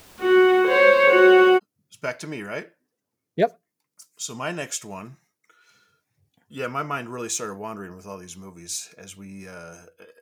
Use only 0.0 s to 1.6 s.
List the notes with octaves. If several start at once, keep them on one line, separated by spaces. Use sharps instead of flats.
F#4
C5 C#5
F#4